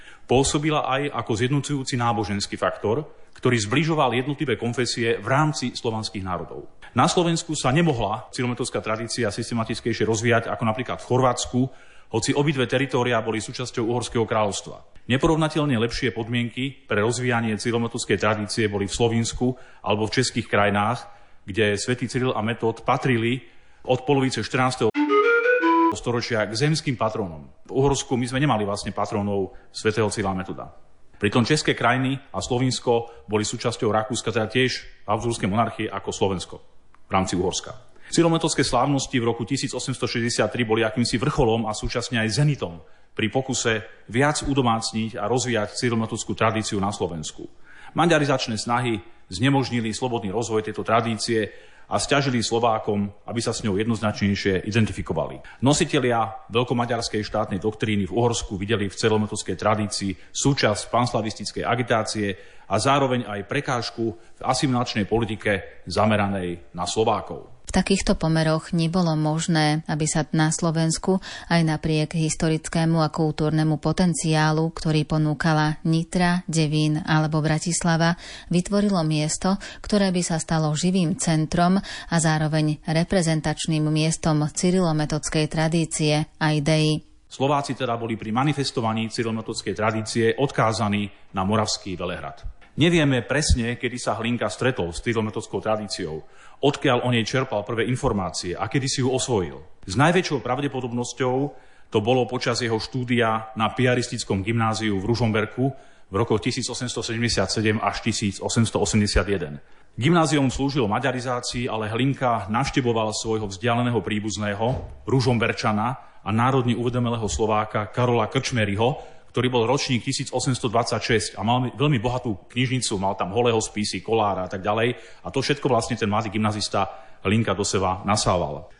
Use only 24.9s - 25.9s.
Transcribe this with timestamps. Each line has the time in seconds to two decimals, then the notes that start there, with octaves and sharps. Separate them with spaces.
24.95 D4
25.09 G#4
25.23 A#4
25.43 B4
25.61 E4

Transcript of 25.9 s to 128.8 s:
storočia k zemským patrónom. V Uhorsku my sme nemali vlastne patrónov svätého Cyrila Metoda. Pritom České krajiny a Slovinsko boli súčasťou Rakúska, teda tiež Habsburskej monarchie ako Slovensko v rámci Uhorska. Cilometodské slávnosti v roku 1863 boli akýmsi vrcholom a súčasne aj zenitom pri pokuse viac udomácniť a rozvíjať cyrilometodskú tradíciu na Slovensku. Maďarizačné snahy znemožnili slobodný rozvoj tejto tradície a stiažili Slovákom, aby sa s ňou jednoznačnejšie identifikovali. Nositelia veľkomaďarskej štátnej doktríny v Uhorsku videli v celometodskej tradícii súčasť panslavistickej agitácie a zároveň aj prekážku v asimilačnej politike zameranej na Slovákov. Takýchto pomeroch nebolo možné, aby sa na Slovensku aj napriek historickému a kultúrnemu potenciálu, ktorý ponúkala Nitra, Devín alebo Bratislava, vytvorilo miesto, ktoré by sa stalo živým centrom a zároveň reprezentačným miestom cyrilometodskej tradície a idei. Slováci teda boli pri manifestovaní cyrilometodskej tradície odkázaní na Moravský Velehrad. Nevieme presne, kedy sa Hlinka stretol s cyrilometodskou tradíciou, odkiaľ o nej čerpal prvé informácie a kedy si ju osvojil. S najväčšou pravdepodobnosťou to bolo počas jeho štúdia na piaristickom gymnáziu v Ružomberku v rokoch 1877 až 1881. Gymnázium slúžilo maďarizácii, ale Hlinka navštevoval svojho vzdialeného príbuzného, Ružomberčana a národne uvedomelého Slováka Karola Krčmeryho, ktorý bol ročník 1826 a mal veľmi bohatú knižnicu, mal tam holého spisy, kolára a tak ďalej. A to všetko vlastne ten mladý gymnazista Linka do seba nasával.